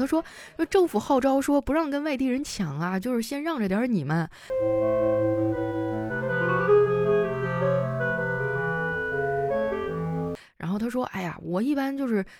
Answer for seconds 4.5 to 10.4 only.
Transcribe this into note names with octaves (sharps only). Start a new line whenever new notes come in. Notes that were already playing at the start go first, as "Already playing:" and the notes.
Already playing: C5
A2
A3
A2
A2
A2
A2 B4
A2
A3
C3 B4
C5
F3 B4
F4
C3 F#4
G4
C3 G#4
F3 G#4
A3 G#4
C3 G4
F3 G4
C3 C#5
A3
F3 B4
C3 B4
C#3
E3
F2
F2
C#3
F2
A3 C#5
F2 G4
E3
F2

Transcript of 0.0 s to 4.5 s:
他说政府号召说不让跟外地人抢啊，就是先让着点你们。